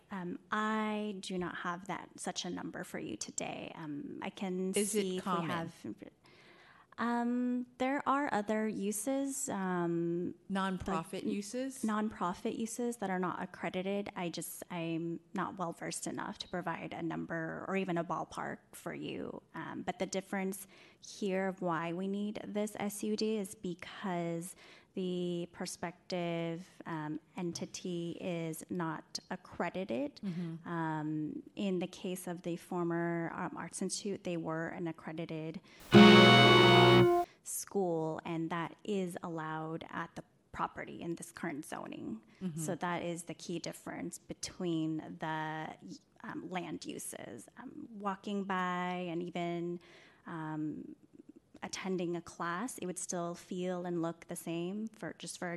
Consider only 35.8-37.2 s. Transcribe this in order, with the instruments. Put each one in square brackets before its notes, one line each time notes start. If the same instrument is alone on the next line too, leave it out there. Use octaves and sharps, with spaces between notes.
[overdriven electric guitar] B1 F#3 [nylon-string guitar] G#3 [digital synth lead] F4 [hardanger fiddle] F#5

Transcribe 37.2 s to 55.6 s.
school, and that is allowed at the property in this current zoning. So that is the key difference between the um, land uses. Um, walking by and even um, attending a class, it would still feel and look the same for just for a